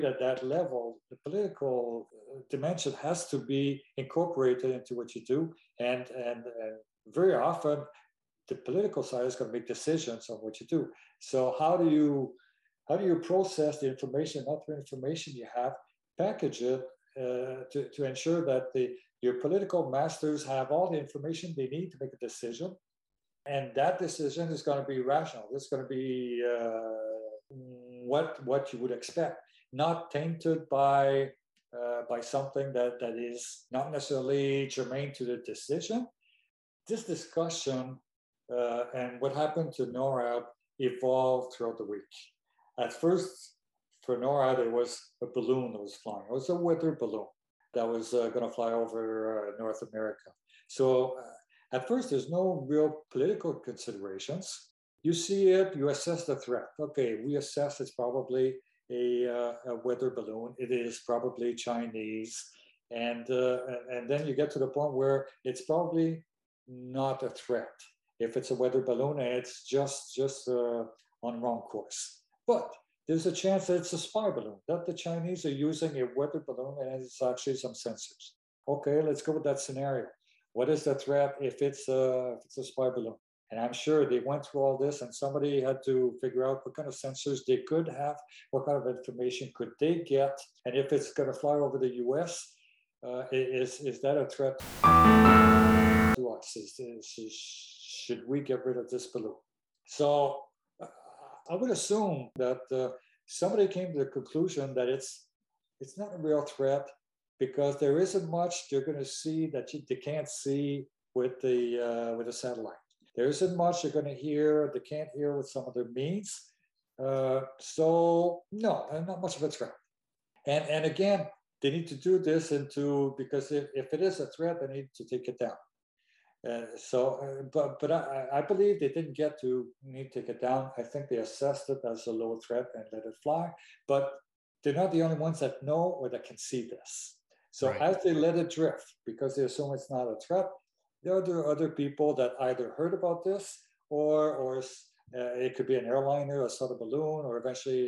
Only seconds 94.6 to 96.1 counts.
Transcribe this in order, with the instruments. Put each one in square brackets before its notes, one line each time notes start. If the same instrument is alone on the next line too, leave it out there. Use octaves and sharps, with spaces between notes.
[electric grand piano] E2 D6
A3
F#2 E6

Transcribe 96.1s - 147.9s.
to us? Is, is, is, should we get rid of this balloon? So uh, I would assume that uh, somebody came to the conclusion that it's it's not a real threat because there isn't much they're going to see that you, they can't see with the uh, with a satellite. There isn't much they're going to hear they can't hear with some other means. Uh, so no, not much of a threat. And and again, they need to do this into because if, if it is a threat, they need to take it down. Uh, so, uh, but but I, I, believe they didn't get to need to take it down. I think they assessed it as a low threat and let it fly. But they're not the only ones that know or that can see this. So right. as they let it drift, because they assume it's not a threat, there are other people that either heard about this or or uh, it could be an airliner, a sort of balloon, or eventually